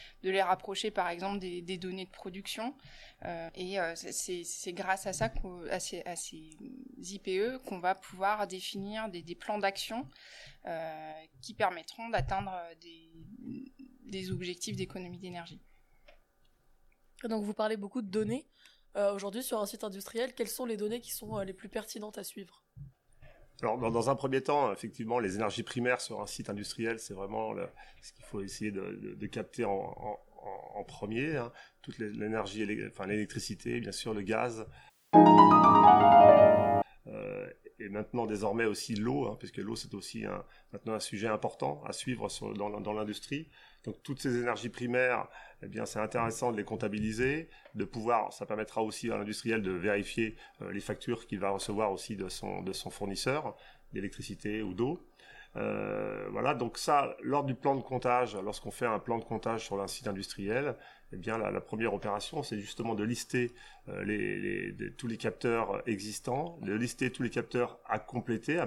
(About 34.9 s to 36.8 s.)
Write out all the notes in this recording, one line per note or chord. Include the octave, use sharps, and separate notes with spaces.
F3 G#3 D#4 G#5
A#5
B5
D#6
D6
A#5
G#5
F#5
F5
F5
D#5
D5
D#5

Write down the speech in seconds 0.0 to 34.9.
de les rapprocher par exemple des, des données de production. Euh, et euh, c'est grâce à ça, à ces, à ces IPE, qu'on va pouvoir définir des, des plans d'action euh, qui permettront d'atteindre des, des objectifs d'économie d'énergie. Donc vous parlez beaucoup de données. Euh, aujourd'hui sur un site industriel, quelles sont les données qui sont euh, les plus pertinentes à suivre? Alors, dans, dans, un premier temps, effectivement, les énergies primaires sur un site industriel, c'est vraiment le, ce qu'il faut essayer de, de, de capter en, en, en premier. Hein. Toute l'énergie, enfin l'électricité, bien sûr, le gaz,